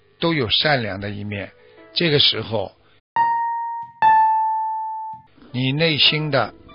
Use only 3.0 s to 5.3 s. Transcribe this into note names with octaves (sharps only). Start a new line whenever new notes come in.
A#5
A5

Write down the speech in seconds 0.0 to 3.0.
都有善良的一面，这个时候